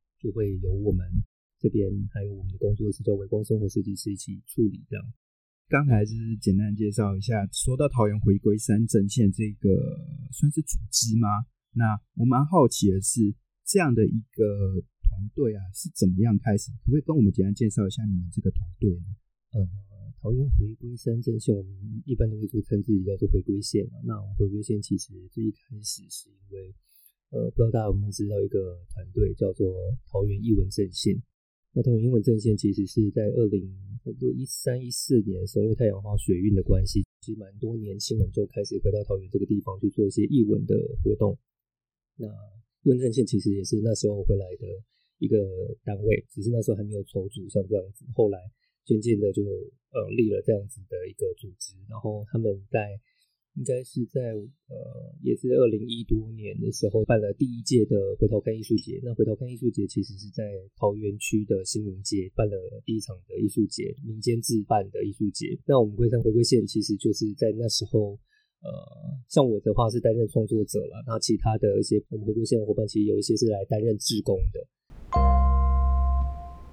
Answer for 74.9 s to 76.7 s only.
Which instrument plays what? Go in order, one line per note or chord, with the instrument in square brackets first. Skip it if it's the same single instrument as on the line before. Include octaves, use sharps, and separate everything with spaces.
[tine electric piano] C2 F5 C6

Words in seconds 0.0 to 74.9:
就会由我们这边还有我们的工作室叫微光生活设计师一起处理。这样，刚才是简单介绍一下，说到桃园回归山阵线这个算是组织吗？那我蛮好奇的是这样的一个。团队啊是怎么样开始？可不可以跟我们简单介绍一下你们这个团队呢？呃，桃园回归山阵线，我们一般都会说称自己叫做回归线嘛。那回归线其实最一开始是因为，呃，不知道大家有没有知道一个团队叫做桃园艺文阵线。那桃园艺文阵线其实是在二零差不多一三一四年的时候，因为太阳花水运的关系，其实蛮多年轻人就开始回到桃园这个地方去做一些艺文的活动。那艺文阵线其实也是那时候回来的。一个单位，只是那时候还没有筹组，像这样子。后来渐渐的就呃立了这样子的一个组织，然后他们在应该是在呃也是二零一多年的时候办了第一届的回头看艺术节。那回头看艺术节其实是在桃园区的新民街办了第一场的艺术节，民间自办的艺术节。那我们龟山回归线其实就是在那时候呃，像我的话是担任创作者了，那其他的一些我们回归线的伙伴其实有一些是来担任志工的。